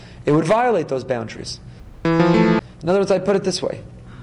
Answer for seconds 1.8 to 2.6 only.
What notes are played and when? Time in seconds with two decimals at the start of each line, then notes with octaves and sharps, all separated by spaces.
2.05 E3
2.19 F3
2.34 A3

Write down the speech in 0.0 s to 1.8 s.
it would violate those boundaries.